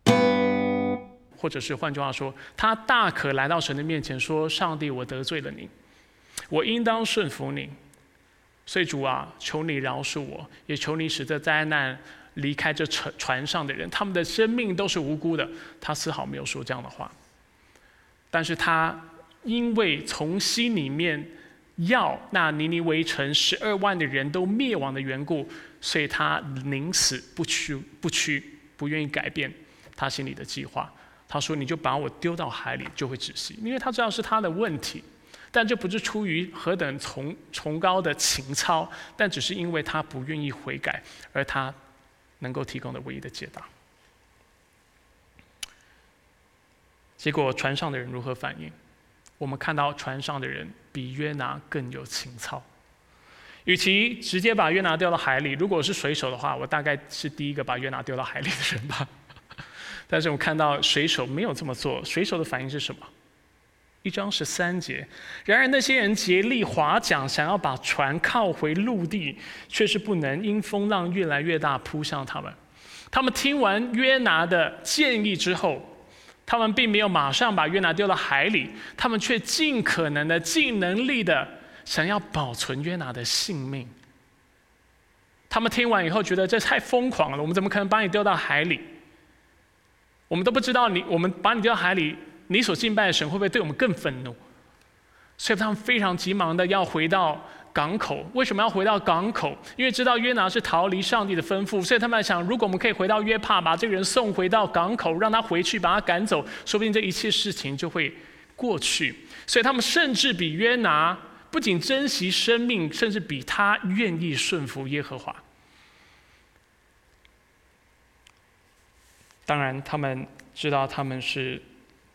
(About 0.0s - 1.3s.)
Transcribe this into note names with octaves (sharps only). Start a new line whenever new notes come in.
G2 B3